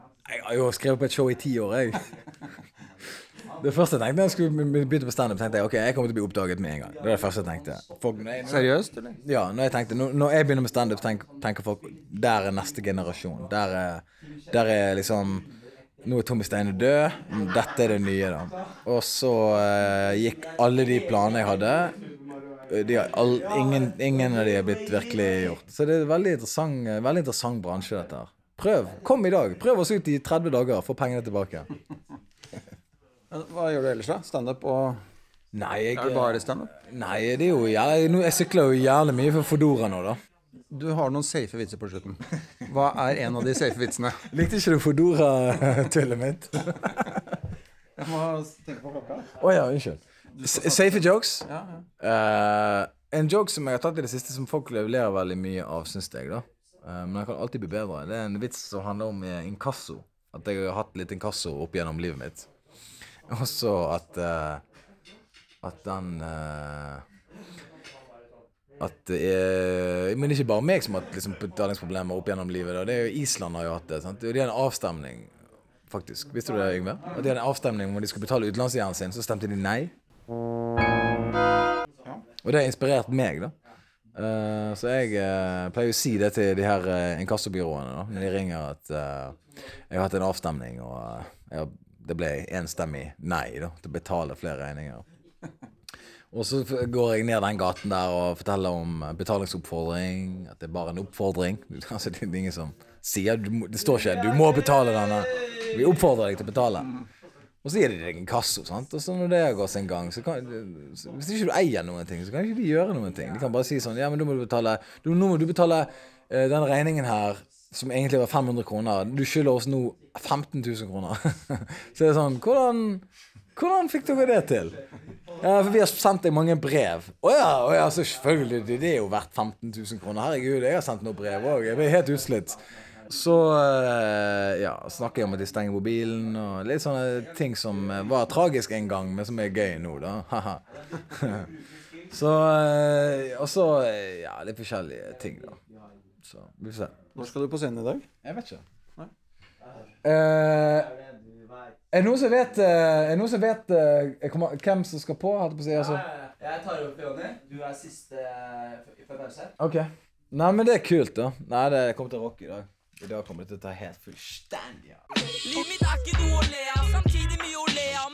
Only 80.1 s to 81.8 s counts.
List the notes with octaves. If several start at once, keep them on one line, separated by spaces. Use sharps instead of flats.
A#2
A1 G#5 C#7
D#4 F4 B4 F5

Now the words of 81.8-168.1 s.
Og det har inspirert meg, da. Uh, så jeg uh, pleier å si det til de her uh, inkassobyråene da, når de ringer at jeg har hatt en avstemning, og jeg det ble enstemmig nei da, til å betale flere regninger. Og så går jeg ned den gaten der og forteller om betalingsoppfordring. At det er bare en oppfordring. Altså, det er ingen som sier Det står ikke 'du må betale denne'. Vi oppfordrer deg til å betale. Og så gir de deg en kasso. sant? Og så når det har gått sin gang, så kan så Hvis ikke du eier noen ting, så kan ikke de gjøre noen ting. De kan bare si sånn Ja, men da må du betale du, Nå må du betale uh, den regningen her, som egentlig var 500 kroner. Du skylder oss nå 15 000 kroner. så det er sånn Hvordan hvordan fikk dere det til? Ja, for Vi har sendt deg mange brev. Å ja, å ja, selvfølgelig. Det er jo verdt 15 000 kroner. Herregud, jeg har sendt noen brev òg. Jeg blir helt utslitt. Så eh, ja, snakker jeg om at de stenger mobilen og litt sånne ting som eh, var tragisk en gang, men som er gøy nå, da. Haha. så eh, Og så ja, litt forskjellige ting, da. Så vi får se. Når skal du på scenen i dag? Jeg vet ikke. Eh, er det noen som vet, er noen som vet kommer, hvem som skal på? På si, altså. Jeg tar opp Jonny. Du er siste i pause. Ok. Nei, men det er kult, da. Nei, det kommer til å rocke i dag. I dag kommer det til å ta helt fullstendig av. Livet mitt er ikke noe å le av, samtidig mye å le av.